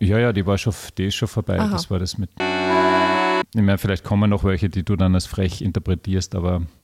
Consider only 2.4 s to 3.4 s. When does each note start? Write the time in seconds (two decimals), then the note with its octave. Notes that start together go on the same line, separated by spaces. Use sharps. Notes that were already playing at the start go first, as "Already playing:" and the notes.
Already playing: F#2 D4 F#4
2.69 E4
3.12 F#3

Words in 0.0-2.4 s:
Ja, ja, die war schon, die ist schon vorbei. Aha. Das war das mit.